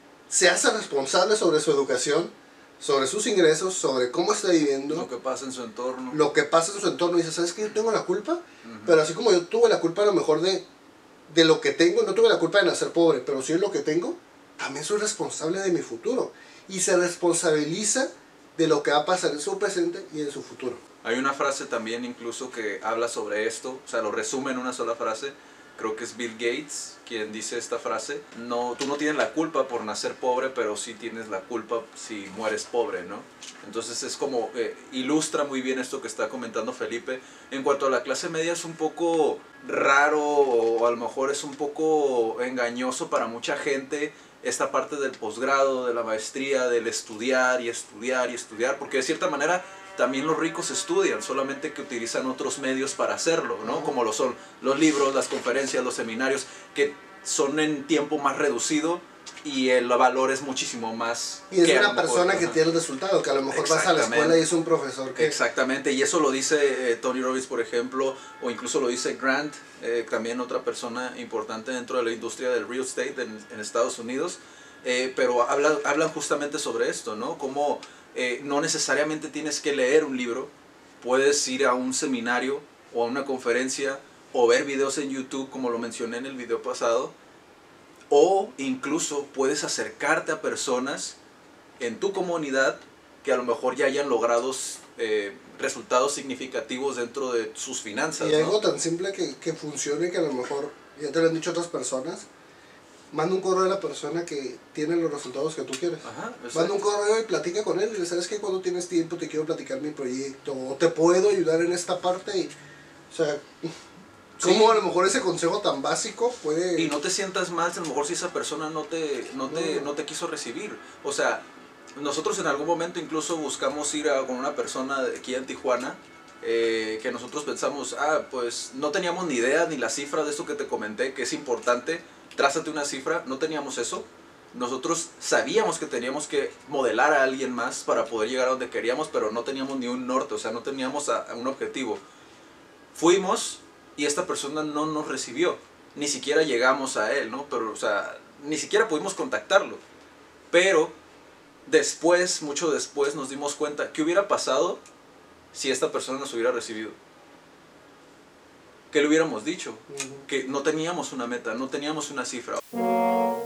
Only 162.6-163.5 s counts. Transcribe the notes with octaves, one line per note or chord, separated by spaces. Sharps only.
B2 F#3 A#3 A4 A#4